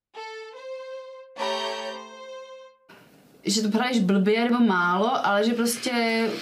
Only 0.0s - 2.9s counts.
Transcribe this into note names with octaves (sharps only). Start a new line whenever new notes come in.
A4
C5
A3 G4 C#5 A#5 B5 G6
C5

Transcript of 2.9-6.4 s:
že to hraješ blbě nebo málo, ale že prostě,